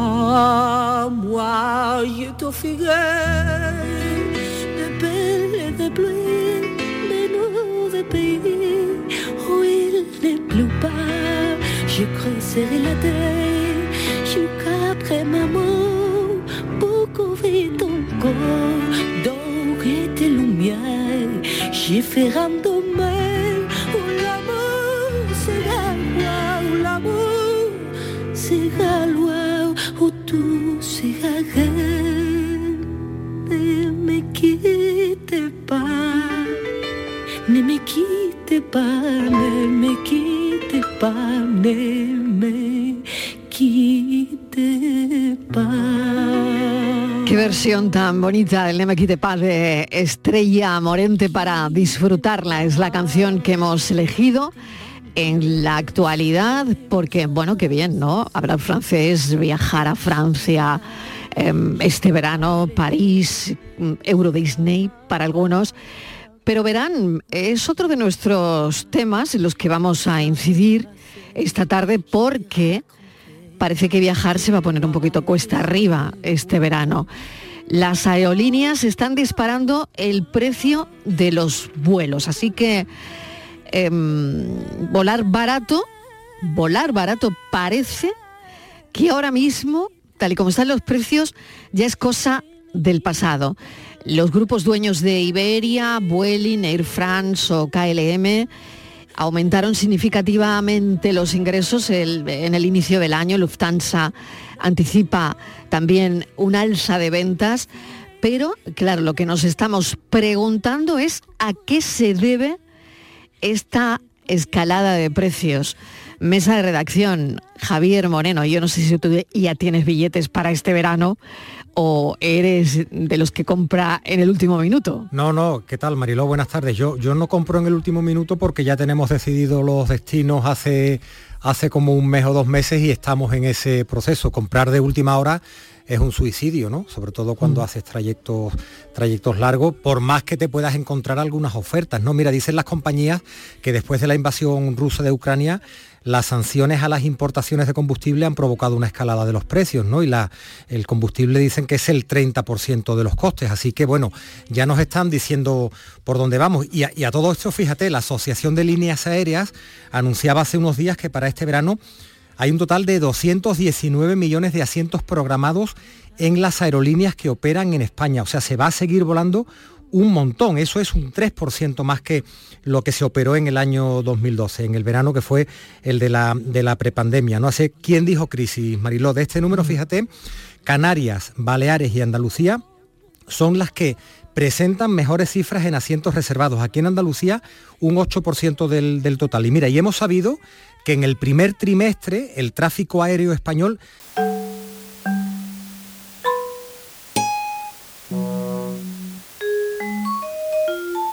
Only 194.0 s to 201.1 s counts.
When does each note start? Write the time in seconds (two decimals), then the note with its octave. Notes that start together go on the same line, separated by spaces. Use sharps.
194.17 G3 A4 F#5
195.06 G3
196.24 B4 B5 C6
197.16 G#5
198.11 B2 F#3
199.41 G#4
199.80 G#3
200.05 C#6
200.22 D#5
200.53 D#5
200.68 F4
200.95 A5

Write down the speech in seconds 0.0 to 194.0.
Moi je t'offrirai pluie, de nouveaux pays où il ne pleut pas. Je creuserai la terre jusqu'après ma mort pour couvrir ton corps d'or tes lumières. Je ferai un domaine où l'amour sera loi, où l'amour sera loi, où tout sera rien. Pas, ne me quitte pas. Qué versión tan bonita del Neme Quite Paz de Estrella Morente para disfrutarla. Es la canción que hemos elegido en la actualidad, porque, bueno, qué bien, ¿no? Hablar francés, viajar a Francia, em, este verano, París, Euro Disney para algunos. Pero verán, es otro de nuestros temas en los que vamos a incidir esta tarde porque parece que viajar se va a poner un poquito cuesta arriba este verano. Las aerolíneas están disparando el precio de los vuelos, así que em, volar barato, volar barato parece que ahora mismo, tal y como están los precios, ya es cosa del pasado. Los grupos dueños de Iberia, Vueling, Air France o KLM aumentaron significativamente los ingresos en el inicio del año. Lufthansa anticipa también un alza de ventas, pero claro, lo que nos estamos preguntando es a qué se debe esta escalada de precios. Mesa de redacción, Javier Moreno, yo no sé si tú ya tienes billetes para este verano o eres de los que compra en el último minuto. No, no, ¿qué tal Mariló? Buenas tardes. Yo, yo no compro en el último minuto porque ya tenemos decidido los destinos hace, hace como un mes o dos meses y estamos en ese proceso. Comprar de última hora es un suicidio, ¿no? Sobre todo cuando mm. haces trayectos, trayectos largos, por más que te puedas encontrar algunas ofertas, ¿no? Mira, dicen las compañías que después de la invasión rusa de Ucrania, las sanciones a las importaciones de combustible han provocado una escalada de los precios, ¿no? Y la, el combustible dicen que es el 30% de los costes. Así que, bueno, ya nos están diciendo por dónde vamos. Y a, y a todo esto, fíjate, la Asociación de Líneas Aéreas anunciaba hace unos días que para este verano hay un total de 219 millones de asientos programados en las aerolíneas que operan en España. O sea, se va a seguir volando un montón. Eso es un 3% más que lo que se operó en el año 2012, en el verano que fue el de la, de la prepandemia. No sé quién dijo crisis, Mariló. De este número, fíjate, Canarias, Baleares y Andalucía son las que presentan mejores cifras en asientos reservados. Aquí en Andalucía un 8% del, del total. Y mira, y hemos sabido que en el primer trimestre el tráfico aéreo español